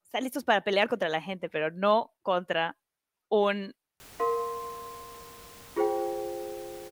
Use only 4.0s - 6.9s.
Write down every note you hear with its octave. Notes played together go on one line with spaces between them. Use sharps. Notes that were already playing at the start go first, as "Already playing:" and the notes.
A#4 F5 C6
F4 G#4 C5 G5